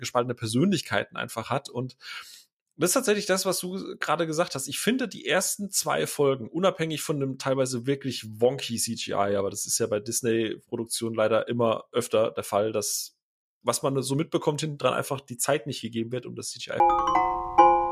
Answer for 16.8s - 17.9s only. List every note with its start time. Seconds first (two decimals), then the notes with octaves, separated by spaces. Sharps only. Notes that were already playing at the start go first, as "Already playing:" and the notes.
Already playing: F4 C5 G#5
16.90 D#6
16.99 C#6
17.07 C6
17.15 F#5 A#5
17.58 F4 C5 G#5 C6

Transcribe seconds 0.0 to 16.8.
gespaltene Persönlichkeiten einfach hat und das ist tatsächlich das, was du gerade gesagt hast. Ich finde die ersten zwei Folgen, unabhängig von dem teilweise wirklich wonky CGI, aber das ist ja bei Disney-Produktionen leider immer öfter der Fall, dass was man so mitbekommt, hinten dran einfach die Zeit nicht gegeben wird, um das CGI